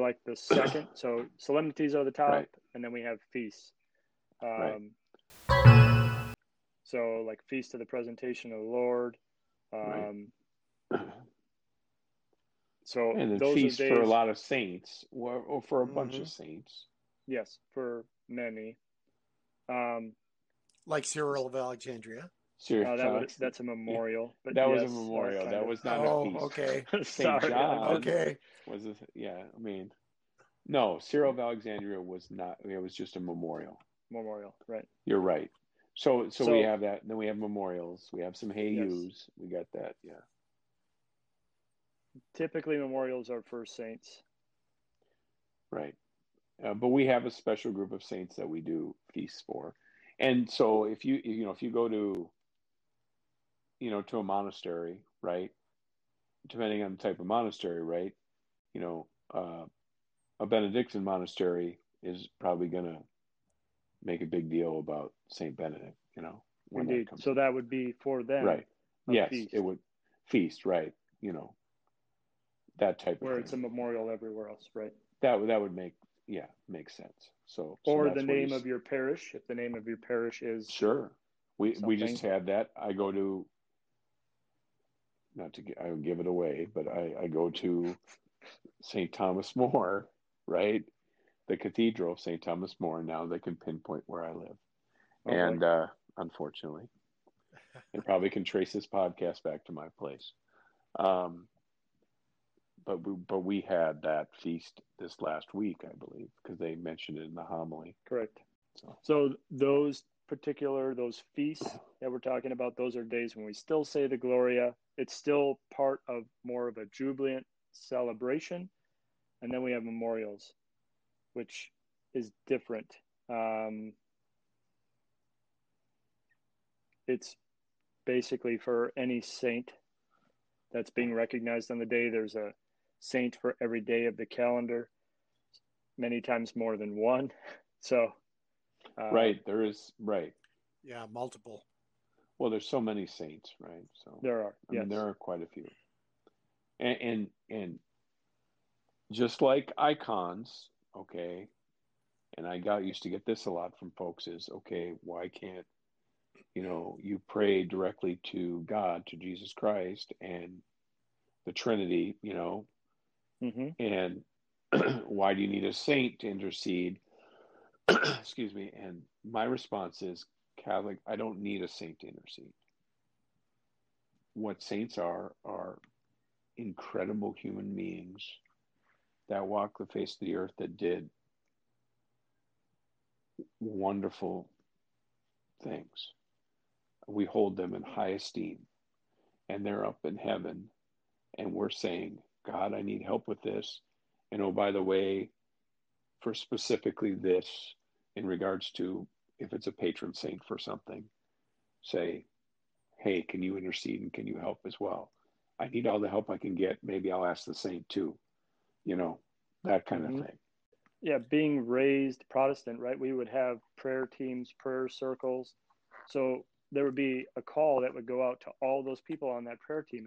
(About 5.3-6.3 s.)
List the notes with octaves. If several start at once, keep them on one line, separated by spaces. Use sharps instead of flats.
C2 C5 C#5 B5 G#6
B1 A#2 E6 F#6 D#7 E7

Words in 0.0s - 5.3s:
like the second. so solemnities are the top, Right. and then we have feasts. Um, Right.